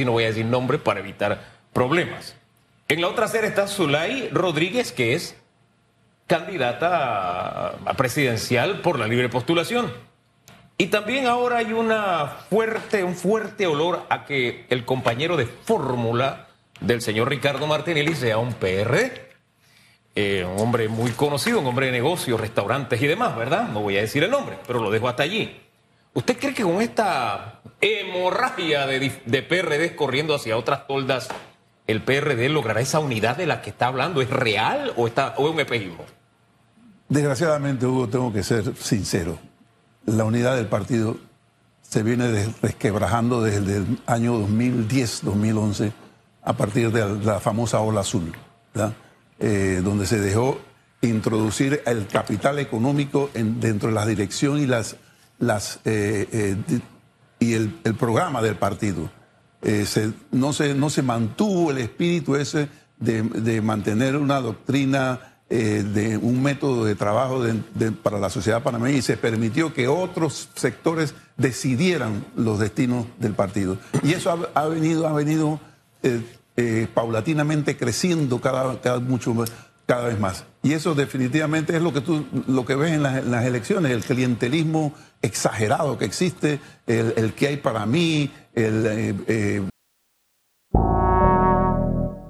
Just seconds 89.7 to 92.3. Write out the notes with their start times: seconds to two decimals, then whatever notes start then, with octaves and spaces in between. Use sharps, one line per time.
90.74 A1 F2 F#3
91.21 E1 G3